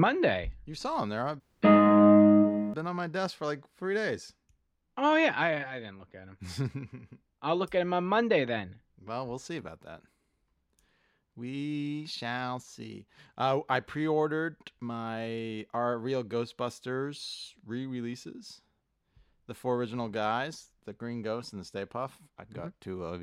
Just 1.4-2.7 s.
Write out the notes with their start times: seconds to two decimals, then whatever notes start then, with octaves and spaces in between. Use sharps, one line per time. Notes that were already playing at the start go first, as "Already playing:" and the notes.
1.64 G#2 G#3 D#5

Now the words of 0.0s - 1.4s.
Monday. you saw him there. I've